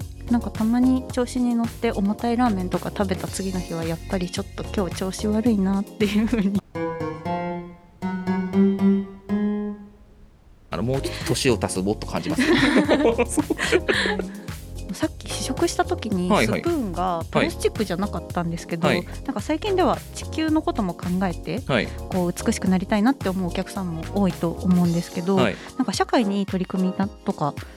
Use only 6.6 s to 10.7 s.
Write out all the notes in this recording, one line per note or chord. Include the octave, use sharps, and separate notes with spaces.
E3
D#3
F3
F#3
F#3
G3
G3
G#3